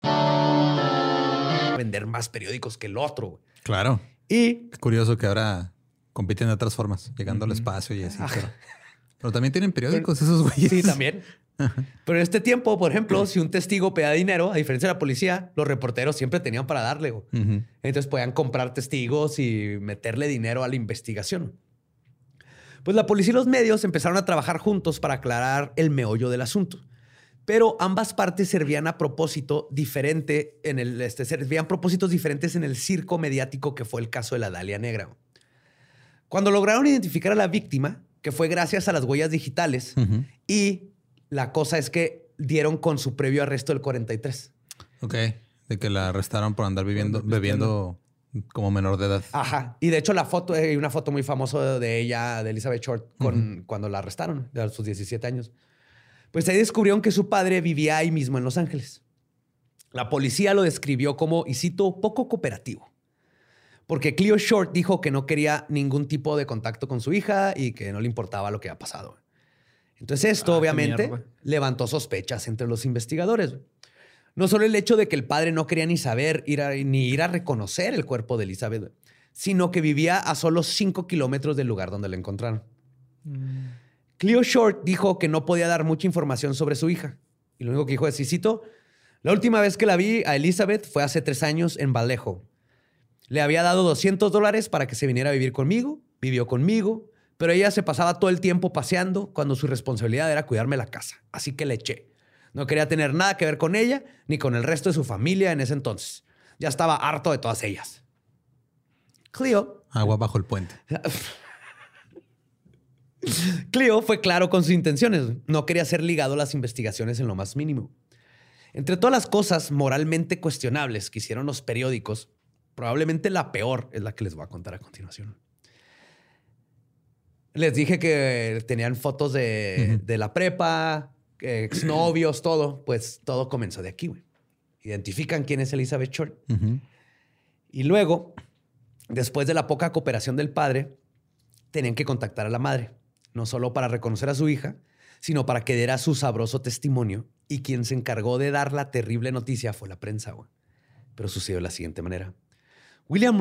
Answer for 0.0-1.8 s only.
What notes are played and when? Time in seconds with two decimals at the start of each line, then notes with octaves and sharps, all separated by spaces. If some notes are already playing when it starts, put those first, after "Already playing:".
0.04 D3 F#3 A3 D4
0.76 C#3 C4 F4 A4
1.49 D#3 F4 A#4 D5 F5
1.58 D3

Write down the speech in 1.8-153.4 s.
vender más periódicos que el otro. Claro. Y Qué curioso que ahora compiten de otras formas, llegando al espacio y así. Pero, pero también tienen periódicos esos güeyes. sí, también. Pero en este tiempo, por ejemplo, si un testigo pedía dinero, a diferencia de la policía, los reporteros siempre tenían para darle. Entonces podían comprar testigos y meterle dinero a la investigación. Pues la policía y los medios empezaron a trabajar juntos para aclarar el meollo del asunto. Pero ambas partes servían a propósito diferente en el este, servían propósitos diferentes en el circo mediático que fue el caso de la Dalia Negra. Cuando lograron identificar a la víctima, que fue gracias a las huellas digitales, y la cosa es que dieron con su previo arresto del 43. Ok. De que la arrestaron por andar viviendo, bebiendo como menor de edad. Ajá. Y de hecho, la foto, hay una foto muy famosa de ella, de Elizabeth Short, con, cuando la arrestaron, de sus 17 años. Pues ahí descubrieron que su padre vivía ahí mismo en Los Ángeles. La policía lo describió como, y cito, poco cooperativo. Porque Cleo Short dijo que no quería ningún tipo de contacto con su hija y que no le importaba lo que había pasado. Entonces esto, Ah, obviamente, levantó sospechas entre los investigadores. No solo el hecho de que el padre no quería ni saber ir ni ir a reconocer el cuerpo de Elizabeth, sino que vivía a solo 5 kilómetros del lugar donde la encontraron. Mm. Cleo Short dijo que no podía dar mucha información sobre su hija. Y lo único que dijo es, y cito, la última vez que la vi a Elizabeth fue hace tres años en Vallejo. Le había dado 200 dólares para que se viniera a vivir conmigo, vivió conmigo, pero ella se pasaba todo el tiempo paseando cuando su responsabilidad era cuidarme la casa. Así que le eché. No quería tener nada que ver con ella ni con el resto de su familia en ese entonces. Ya estaba harto de todas ellas. Cleo. Agua bajo el puente. Cleo fue claro con sus intenciones. No quería ser ligado a las investigaciones en lo más mínimo. Entre todas las cosas moralmente cuestionables que hicieron los periódicos, probablemente la peor es la que les voy a contar a continuación. Les dije que tenían fotos de, la prepa, exnovios, todo. Pues todo comenzó de aquí, güey. Identifican quién es Elizabeth Short. Y luego, después de la poca cooperación del padre, tenían que contactar a la madre no solo para reconocer a su hija, sino para que diera su sabroso testimonio. Y quien se encargó de dar la terrible noticia fue la prensa. Pero sucedió de la siguiente manera. William